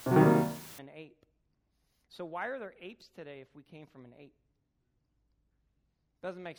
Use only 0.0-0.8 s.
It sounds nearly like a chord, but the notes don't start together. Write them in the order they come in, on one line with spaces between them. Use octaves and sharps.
C3 F#3 D#3 G3 A#3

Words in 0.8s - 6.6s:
an ape. So, why are there apes today if we came from an ape? Doesn't make